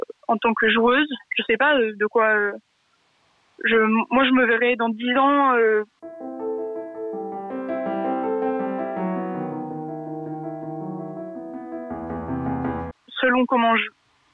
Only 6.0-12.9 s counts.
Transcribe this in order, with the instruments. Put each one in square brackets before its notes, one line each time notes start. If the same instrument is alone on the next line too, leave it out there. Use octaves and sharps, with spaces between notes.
[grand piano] E4
C4
A4
E4
E4
A4
G3
G3
C4
E4
G3
C4
A4
C4
G3
E4
F#3
B3
D#3
D#3
D#3
E4
D#3
D#3
E4
D#3
F#3
E4
E4
B3
B3
E4
E2
E2
C3
E2
E2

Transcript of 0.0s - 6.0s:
en tant que joueuse. Je sais pas euh, de quoi. euh, je, moi, je me verrais dans dix ans euh,